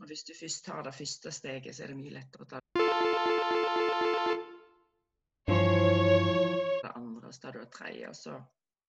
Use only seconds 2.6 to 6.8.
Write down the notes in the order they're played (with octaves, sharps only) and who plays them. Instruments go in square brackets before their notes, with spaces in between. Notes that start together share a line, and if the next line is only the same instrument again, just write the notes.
[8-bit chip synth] F4 A4
[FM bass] G2 [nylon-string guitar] E3 F3 C5 [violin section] C#5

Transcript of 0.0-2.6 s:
Og hvis du først tar det første steget, så er det mye lettere å ta